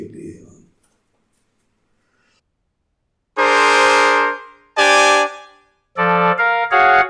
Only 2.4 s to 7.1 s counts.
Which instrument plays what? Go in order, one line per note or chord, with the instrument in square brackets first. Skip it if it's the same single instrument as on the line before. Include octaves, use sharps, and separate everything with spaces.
[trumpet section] D4 G#4 A#4 C5
D4 G4 C5 D5 G#5
[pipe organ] F3 A4 D5
A#4 F5
F#4 G#4 C#5 F5 F#5